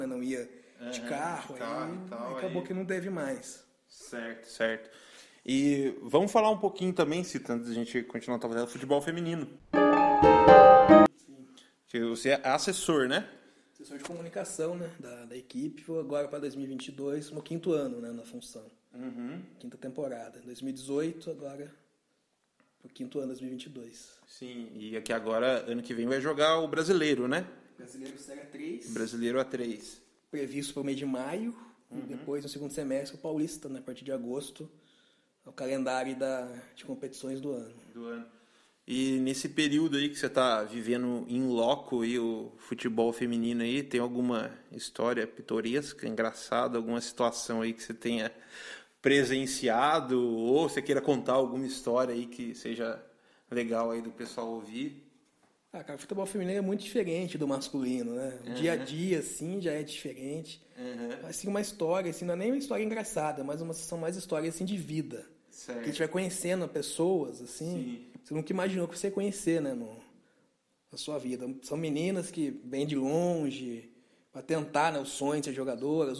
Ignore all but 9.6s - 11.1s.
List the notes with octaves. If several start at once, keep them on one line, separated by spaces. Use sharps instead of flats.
D4 G#4 D5
G#5 A5
D#4 A4 C5
G#4 A#4 C5 D5 G5
G#3 D#4 E4 D#5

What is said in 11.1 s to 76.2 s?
Sim. Que você é assessor, né? Assessor de comunicação, né? Da, da equipe, agora para 2022, no quinto ano, né? Na função. Uhum. Quinta temporada. 2018, agora pro quinto ano, 2022. Sim, e aqui agora, ano que vem, vai jogar o brasileiro, né? Brasileiro Série 3. Brasileiro A3. previsto para o mês de maio Uhum. e depois no segundo semestre o Paulista, né, a partir de agosto, é o calendário da, de competições do ano. Do ano. E nesse período aí que você está vivendo em loco aí, o futebol feminino aí, tem alguma história pitoresca, engraçada, alguma situação aí que você tenha presenciado ou você queira contar alguma história aí que seja legal aí do pessoal ouvir? Ah, cara, o futebol feminino é muito diferente do masculino, né? O dia a dia, assim, já é diferente. Uhum. Mas, assim, uma história, assim, não é nem uma história engraçada, mas uma, são mais histórias, assim, de vida. Certo. Que a gente vai conhecendo pessoas, assim, você nunca imaginou que você ia conhecer, né, no, na sua vida. São meninas que vêm de longe para tentar, né, o sonho de ser jogadoras.